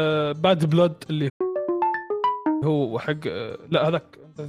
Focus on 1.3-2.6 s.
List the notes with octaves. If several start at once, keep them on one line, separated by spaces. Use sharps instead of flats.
F#4
D5
F4
A5
A6
G#4
B5
D#4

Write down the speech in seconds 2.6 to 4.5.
هو حق لا هذاك